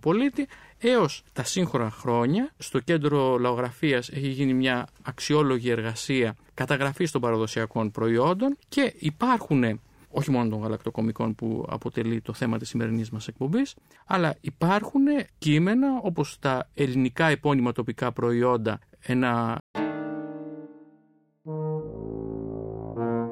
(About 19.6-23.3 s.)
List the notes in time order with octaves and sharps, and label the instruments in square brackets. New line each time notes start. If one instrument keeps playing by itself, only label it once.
[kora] D#3 A3 D4
[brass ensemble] D#3
A1
A#2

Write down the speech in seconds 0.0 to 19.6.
Πολίτη, έως τα σύγχρονα χρόνια. Στο κέντρο λαογραφίας έχει γίνει μια αξιόλογη εργασία καταγραφής των παραδοσιακών προϊόντων και υπάρχουν όχι μόνο των γαλακτοκομικών που αποτελεί το θέμα της σημερινής μας εκπομπής, αλλά υπάρχουν κείμενα όπως τα ελληνικά επώνυμα τοπικά προϊόντα ένα